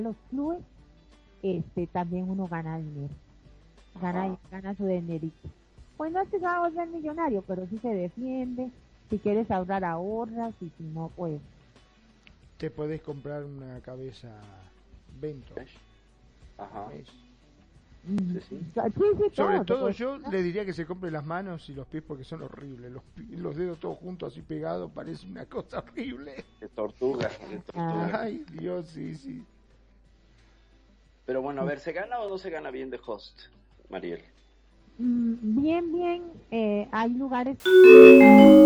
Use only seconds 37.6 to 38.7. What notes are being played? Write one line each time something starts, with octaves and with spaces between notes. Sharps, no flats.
F#4
C4 A4
C#5
C4
G#3
D#4 C#5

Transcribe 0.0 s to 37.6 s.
a los clubes, este también uno gana dinero. Gana, gana su dinerito. Pues no es que se va a volver millonario, pero sí se defiende. Si quieres ahorrar, ahorras y si no, pues... Te puedes comprar una cabeza Vento. Ajá. Mm. Sobre todo yo le diría que se compre las manos y los pies porque son horribles. Los, los dedos todos juntos así pegados parece una cosa horrible. De tortuga, Ay, Dios, sí, sí. Pero bueno, a ver, ¿se gana o no se gana bien de host, Mariel? Mm, bien, bien. Eh, hay lugares